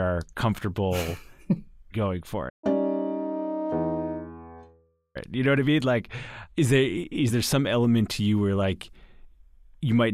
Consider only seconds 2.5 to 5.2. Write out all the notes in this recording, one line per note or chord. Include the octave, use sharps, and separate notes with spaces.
G3 C#4 D#4 D5
E2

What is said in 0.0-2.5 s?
are comfortable going for